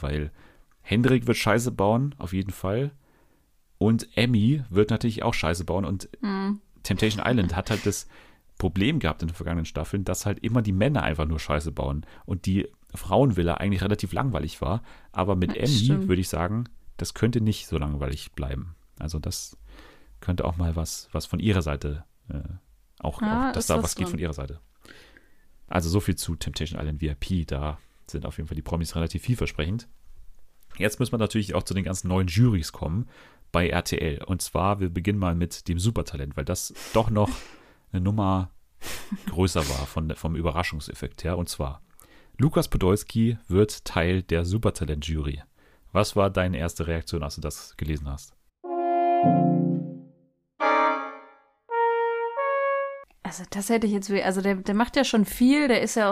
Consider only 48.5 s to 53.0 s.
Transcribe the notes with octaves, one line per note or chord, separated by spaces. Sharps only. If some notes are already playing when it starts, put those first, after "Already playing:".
C#4 E4 F4
D3 F3 C4
C4 C#4 D#4 G#4 A4 D5 D6
A#4
C#5